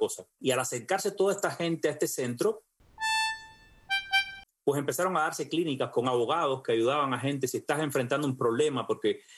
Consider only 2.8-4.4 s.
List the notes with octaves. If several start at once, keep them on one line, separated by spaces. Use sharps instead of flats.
A5
G5
G5